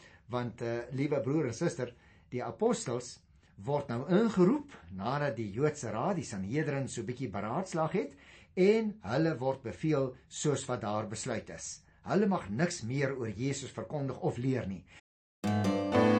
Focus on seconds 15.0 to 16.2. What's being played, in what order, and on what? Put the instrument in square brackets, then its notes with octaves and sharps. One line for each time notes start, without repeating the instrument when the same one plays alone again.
[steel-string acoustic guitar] G#2 A3
G2 C5 D5
[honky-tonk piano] A2 B3 D4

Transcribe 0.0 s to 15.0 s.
want uh, liewe broer en suster die apostels word nou ingeroep nadat die Joodse raad die Sanhedrin so bietjie beraadslag het en hulle word beveel soos wat daar besluit is. Hulle mag niks meer oor Jesus verkondig of leer nie.